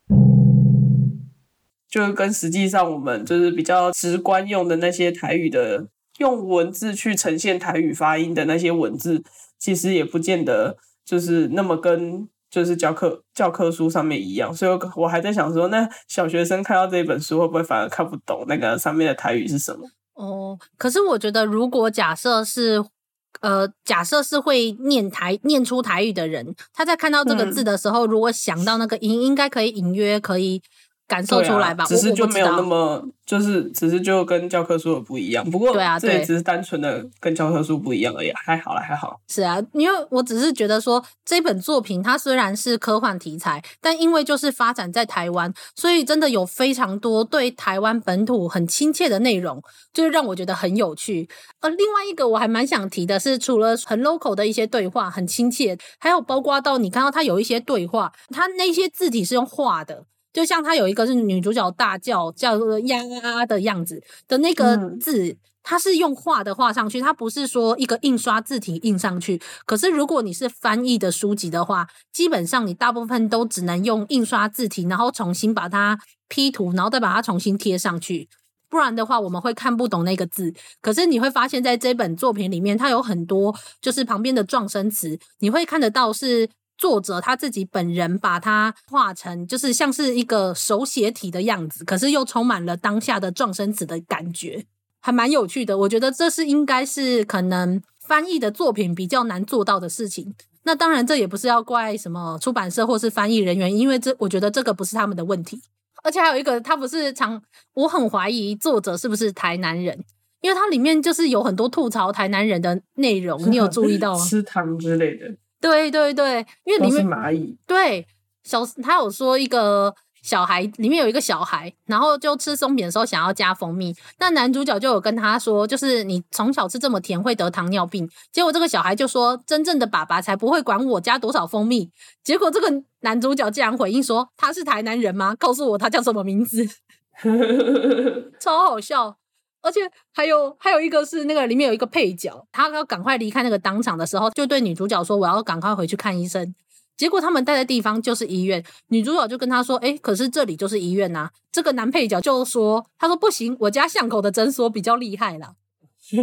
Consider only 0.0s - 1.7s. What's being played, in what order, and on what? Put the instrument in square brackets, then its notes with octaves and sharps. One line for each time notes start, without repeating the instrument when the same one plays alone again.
[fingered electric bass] C3 D#3 G3 G#3